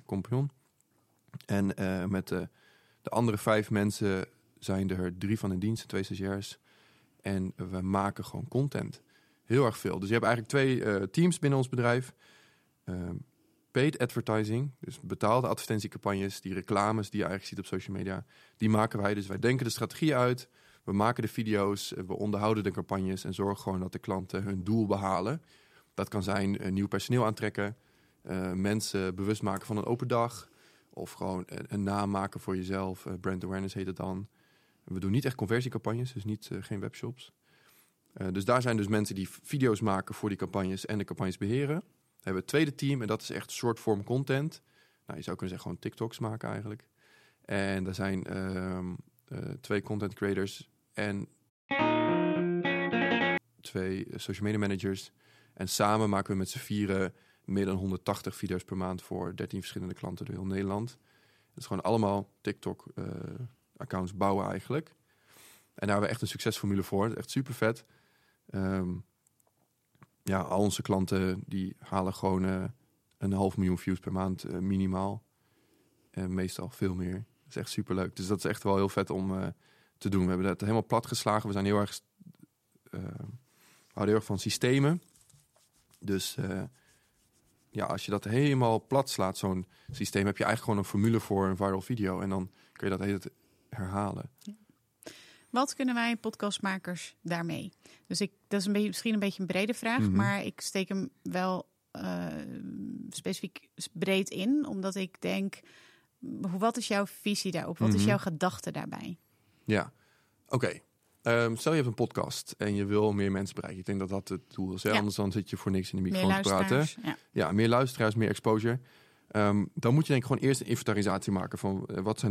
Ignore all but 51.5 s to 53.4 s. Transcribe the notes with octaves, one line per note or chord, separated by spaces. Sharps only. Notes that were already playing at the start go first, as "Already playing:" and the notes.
C#4
A#2 D#4
F3
F3
F3 C#4
F3 A#3
C#4
A#3
F3 C#4